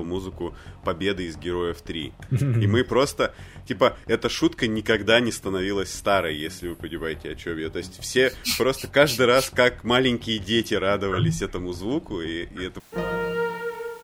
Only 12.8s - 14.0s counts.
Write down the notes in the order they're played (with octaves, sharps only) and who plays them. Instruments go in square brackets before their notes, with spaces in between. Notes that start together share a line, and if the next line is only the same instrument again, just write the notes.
[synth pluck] G#1 F3 D#5 [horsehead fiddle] A#4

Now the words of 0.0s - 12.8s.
музыку победы из Героев 3. И мы просто, типа, эта шутка никогда не становилась старой, если вы понимаете, о чем я. То есть все просто каждый раз, как маленькие дети радовались этому звуку, и, и это